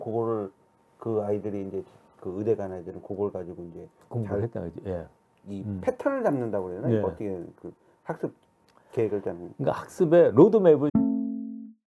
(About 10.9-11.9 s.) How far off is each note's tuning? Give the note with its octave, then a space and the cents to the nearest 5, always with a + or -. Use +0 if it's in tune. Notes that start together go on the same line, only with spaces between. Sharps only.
A3 +25 C4 +45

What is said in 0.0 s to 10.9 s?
그거를 그 아이들이 이제 그 의대 간 아이들은 그걸 가지고 이제 공부를 잘- 했다 그지. 예. 이 음. 패턴을 잡는다고 그래야 되나? 예. 어떻게 그 학습 계획을 잡는. 그러니까 학습의 로드맵을